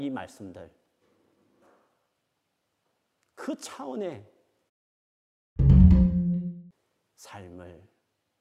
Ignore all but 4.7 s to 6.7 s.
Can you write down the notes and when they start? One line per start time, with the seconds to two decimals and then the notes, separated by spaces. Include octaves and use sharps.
5.59 C#3
5.70 F#3
5.80 E2
5.91 F3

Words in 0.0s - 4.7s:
이 말씀들 그 차원의